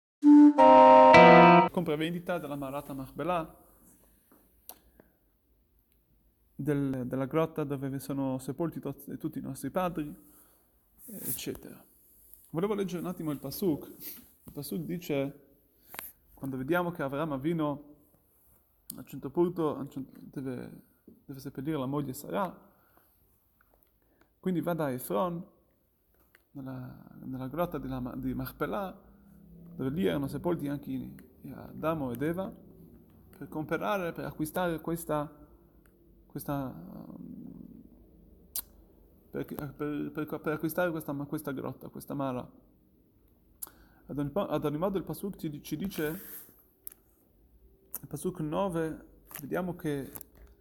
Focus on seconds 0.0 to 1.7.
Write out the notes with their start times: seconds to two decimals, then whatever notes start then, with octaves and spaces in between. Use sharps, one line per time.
0.23 D4
0.59 C4 D#5 A#5
1.14 F3 B3 E4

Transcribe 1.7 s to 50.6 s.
compravendita della Marata Machbelah, del, della grotta dove sono sepolti to- tutti i nostri padri, eccetera. Volevo leggere un attimo il Pasuk. Il Pasuk dice, quando vediamo che Avram Avino a un certo punto deve deve seppellire la moglie Sarah. Quindi va da Efron, nella, nella grotta di, la, di Machpelah, dove lì erano sepolti anche Adamo ed Eva, per comprare, per acquistare questa, questa per, per, per, per, acquistare questa, questa, grotta, questa mara. Ad ogni, ad ogni modo il Pasuk ci, ci dice, il Pasuk 9, vediamo che